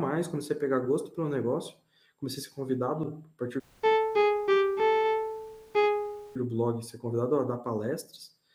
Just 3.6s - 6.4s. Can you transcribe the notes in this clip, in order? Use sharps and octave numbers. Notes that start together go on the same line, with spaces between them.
A4
G#4
G4
A4
G#4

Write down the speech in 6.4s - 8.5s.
do blog, ser convidado a dar palestras,